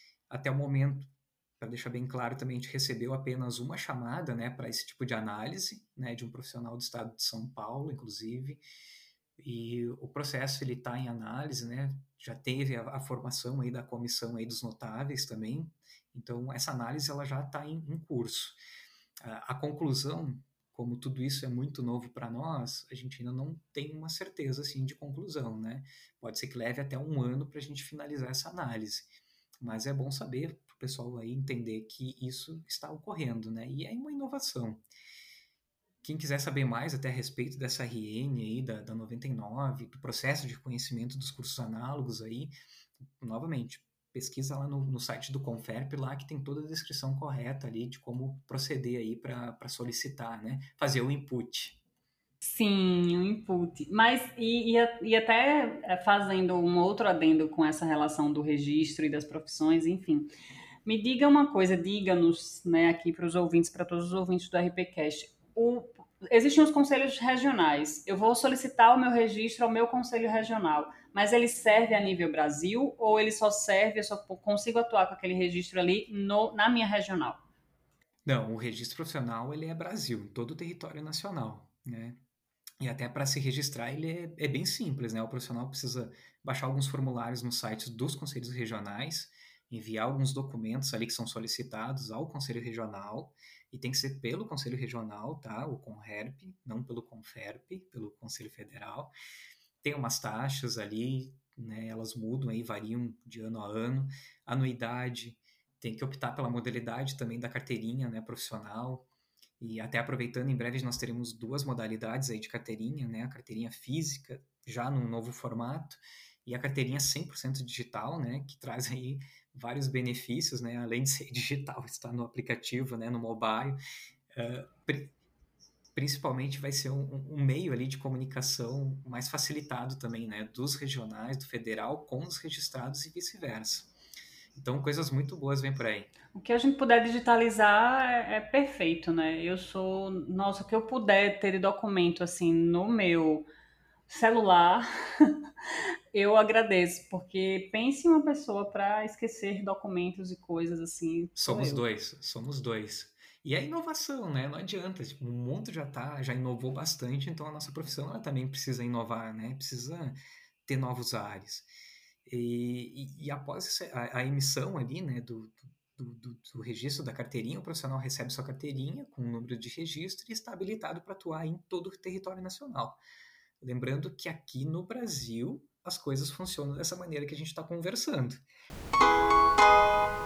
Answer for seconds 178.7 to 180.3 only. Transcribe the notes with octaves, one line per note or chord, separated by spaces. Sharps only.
C#6
E4 G#4 B4 C6
C#6
G#4 B4 D#5 C6